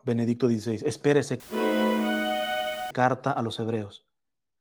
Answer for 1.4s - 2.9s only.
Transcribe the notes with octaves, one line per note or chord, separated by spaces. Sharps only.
A3 B3 D#4 F#4 B4 C5
D#5 F#5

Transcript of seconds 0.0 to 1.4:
Benedicto XVI, espérese